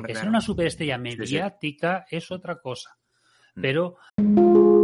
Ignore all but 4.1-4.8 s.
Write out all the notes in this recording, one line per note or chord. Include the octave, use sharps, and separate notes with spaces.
G#3
F4
G#4